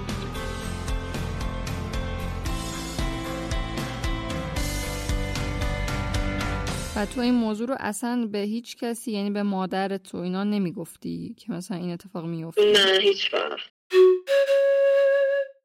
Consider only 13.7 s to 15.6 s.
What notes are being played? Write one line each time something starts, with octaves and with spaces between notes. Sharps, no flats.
F#4
C#5
C#5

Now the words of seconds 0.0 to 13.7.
و تو این موضوع رو اصلا به هیچ کسی یعنی به مادر تو اینا نمی‌گفتی که مثلا این اتفاق میفته نه هیچ وقت.